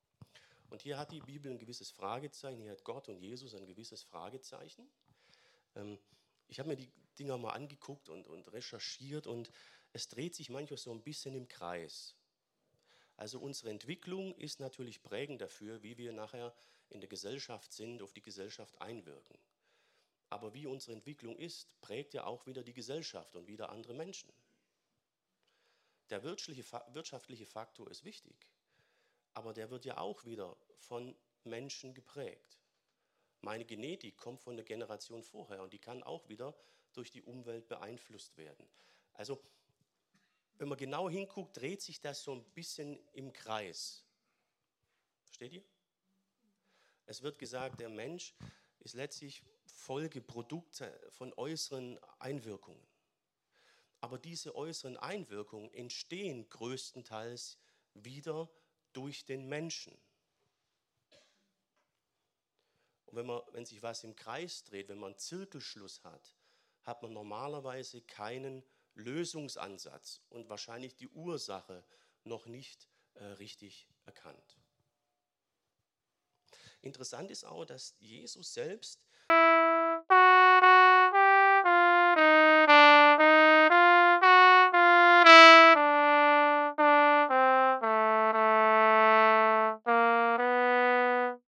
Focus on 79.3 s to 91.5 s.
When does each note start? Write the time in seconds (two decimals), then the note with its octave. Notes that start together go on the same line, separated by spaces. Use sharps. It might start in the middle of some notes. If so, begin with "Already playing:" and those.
Already playing: E4
80.11 F#4
80.62 F#4
81.13 G4
81.65 F4
82.16 D#4
82.67 D4
83.19 D#4
83.70 F4
84.22 F#4
84.73 F4
85.24 E4
85.76 D4
86.79 D4
87.30 C4
87.82 A3
88.33 A3
89.87 A#3
90.38 B3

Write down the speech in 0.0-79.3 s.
Und hier hat die Bibel ein gewisses Fragezeichen, hier hat Gott und Jesus ein gewisses Fragezeichen. Ähm, ich habe mir die Dinger mal angeguckt und, und recherchiert und es dreht sich manchmal so ein bisschen im Kreis. Also unsere Entwicklung ist natürlich prägend dafür, wie wir nachher in der Gesellschaft sind, auf die Gesellschaft einwirken. Aber wie unsere Entwicklung ist, prägt ja auch wieder die Gesellschaft und wieder andere Menschen. Der wirtschaftliche Faktor ist wichtig, aber der wird ja auch wieder von Menschen geprägt. Meine Genetik kommt von der Generation vorher und die kann auch wieder durch die Umwelt beeinflusst werden. Also, wenn man genau hinguckt, dreht sich das so ein bisschen im Kreis. Versteht ihr? Es wird gesagt, der Mensch ist letztlich Folgeprodukte von äußeren Einwirkungen. Aber diese äußeren Einwirkungen entstehen größtenteils wieder durch den Menschen. Und wenn, man, wenn sich was im Kreis dreht, wenn man einen Zirkelschluss hat, hat man normalerweise keinen Lösungsansatz und wahrscheinlich die Ursache noch nicht äh, richtig erkannt. Interessant ist auch, dass Jesus selbst